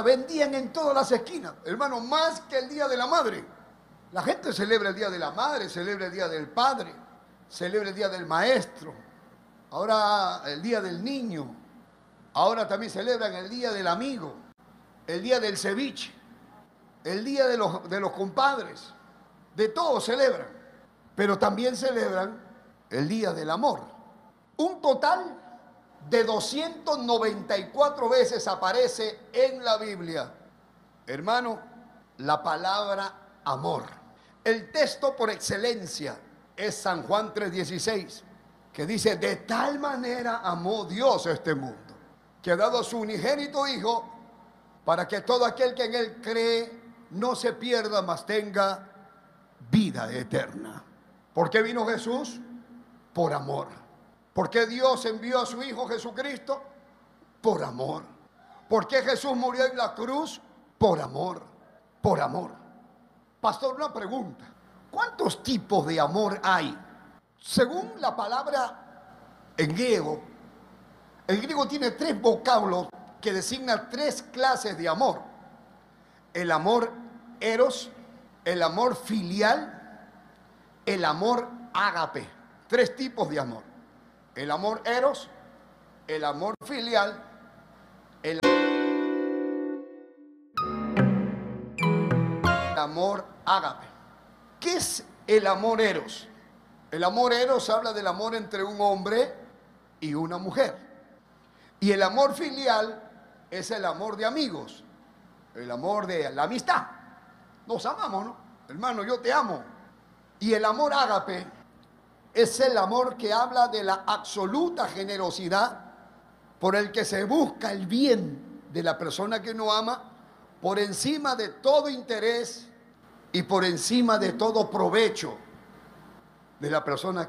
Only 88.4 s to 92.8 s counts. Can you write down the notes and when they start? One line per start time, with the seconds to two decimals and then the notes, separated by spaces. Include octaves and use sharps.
88.43 D4 E4 F#4 B4 C5
90.57 D2 B2 D#6
90.97 C3 G3
91.78 E3 F#3 G#3 B5 D7
92.11 B2 E3
92.44 F2 C#5 D#5 F5 C6 F6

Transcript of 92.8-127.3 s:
amor ágape. ¿Qué es el amor eros? El amor eros habla del amor entre un hombre y una mujer. Y el amor filial es el amor de amigos, el amor de la amistad. Nos amamos, ¿no? Hermano, yo te amo. Y el amor ágape es el amor que habla de la absoluta generosidad por el que se busca el bien de la persona que no ama por encima de todo interés y por encima de todo provecho de la persona